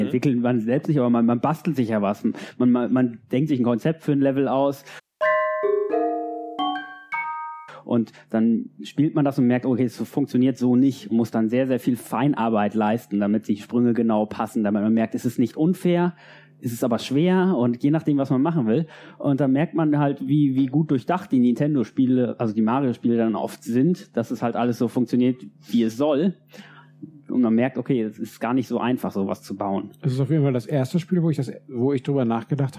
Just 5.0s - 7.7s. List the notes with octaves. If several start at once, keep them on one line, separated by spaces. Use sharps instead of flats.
D#5 C6 G6 A6 B6
G4 G#4
D#4 A4 A#4 E5 F5
D4 F#5 C#6 G7
G6
A#5 D#6 G6 C#7